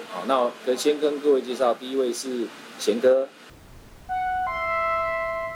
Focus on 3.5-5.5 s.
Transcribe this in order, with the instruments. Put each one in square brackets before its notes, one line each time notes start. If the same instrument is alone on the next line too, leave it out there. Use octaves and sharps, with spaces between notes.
[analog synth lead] F#5
[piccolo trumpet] E5 [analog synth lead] C6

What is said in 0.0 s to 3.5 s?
好，那跟先跟各位介绍，第一位是贤哥，